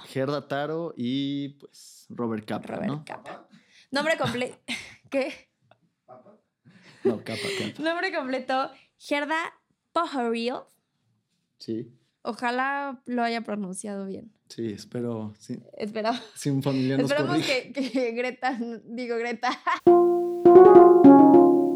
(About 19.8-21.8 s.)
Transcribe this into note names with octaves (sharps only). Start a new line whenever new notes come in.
F4
F4
F#4
G#4
F4
C#4
D#4
F4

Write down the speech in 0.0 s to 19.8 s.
Gerda Taro y pues Robert Capa, Robert ¿no? Capa. Nombre completo. ¿Qué? No, Capa, Capa. Nombre completo, Gerda Poheril. Sí, Ojalá lo haya pronunciado bien. sí, espero. Sí, Esperamos. si un familiar nos Esperamos que, que Greta, digo Greta,